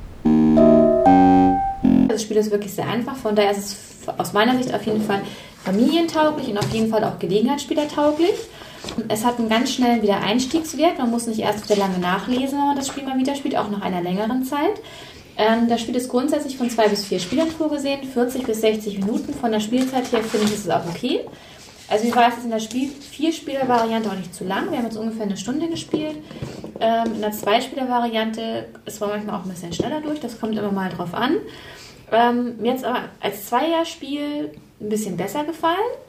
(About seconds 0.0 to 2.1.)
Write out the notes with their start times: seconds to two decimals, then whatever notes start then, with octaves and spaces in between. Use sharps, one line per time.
0.25 D#2
0.57 F#4 D#5 E5
1.06 F#2 G5
1.83 F1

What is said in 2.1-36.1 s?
Das Spiel ist wirklich sehr einfach. Von daher ist es aus meiner Sicht auf jeden Fall familientauglich und auf jeden Fall auch Gelegenheitsspielertauglich. Es hat einen ganz schnellen Wiedereinstiegswert. Man muss nicht erst wieder lange nachlesen, wenn man das Spiel mal wieder spielt, auch nach einer längeren Zeit. Ähm, das Spiel ist grundsätzlich von zwei bis vier Spielern vorgesehen, 40 bis 60 Minuten. Von der Spielzeit her finde ich, ist es auch okay. Also wie war es in der Spiel Vier-Spieler-Variante auch nicht zu lang. Wir haben jetzt ungefähr eine Stunde gespielt. Ähm, in der Zwei-Spieler-Variante ist man manchmal auch ein bisschen schneller durch. Das kommt immer mal drauf an. Ähm, mir es aber als Zweier-Spiel ein bisschen besser gefallen.